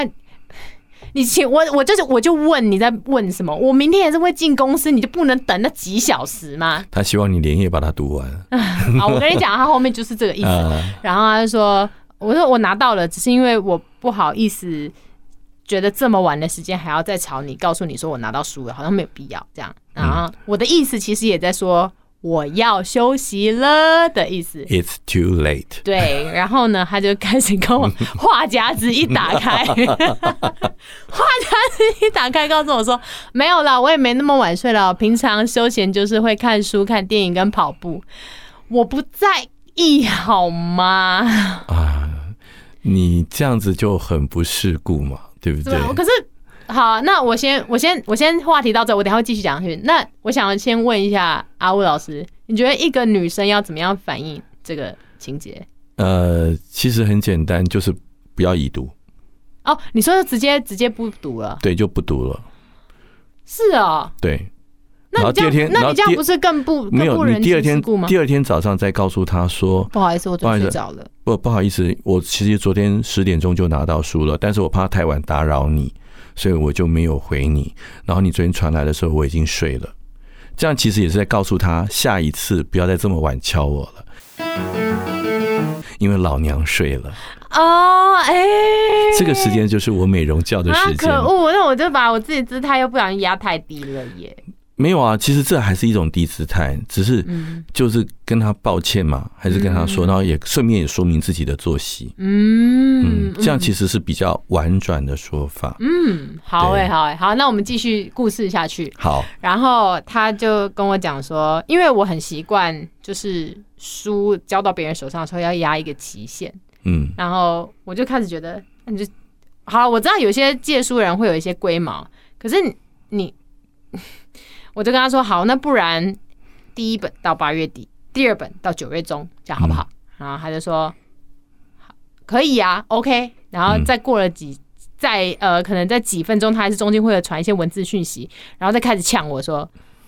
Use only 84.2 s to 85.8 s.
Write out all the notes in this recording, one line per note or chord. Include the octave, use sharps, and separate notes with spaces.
E4
F#2
A3
F#2
E4
A3
A3
D#3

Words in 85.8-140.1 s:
因为老娘睡了。哦，哎，这个时间就是我美容觉的时间。可恶，那我就把我自己姿态又不小心压太低了耶。没有啊，其实这还是一种低姿态，只是就是跟他抱歉嘛，还是跟他说，然后也顺便也说明自己的作息。嗯嗯，这样其实是比较婉转的说法。嗯，好哎，好哎，好，那我们继续故事下去。好，然后他就跟我讲说，因为我很习惯，就是书交到别人手上的时候要压一个期限。嗯，然后我就开始觉得，你就好，我知道有些借书人会有一些龟毛，可是你。我就跟他说好，那不然第一本到八月底，第二本到九月中，这样好不好？然后他就说好，可以啊，OK。然后再过了几，再呃，可能在几分钟，他还是中间会有传一些文字讯息，然后再开始呛我说，